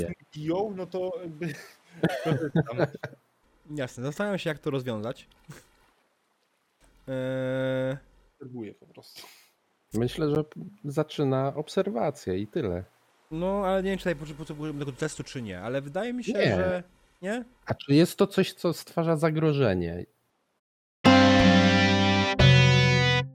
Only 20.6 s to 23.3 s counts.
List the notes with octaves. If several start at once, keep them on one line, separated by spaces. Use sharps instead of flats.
G2 G3 C4 F5
F#3
F2 C3 F#3 B3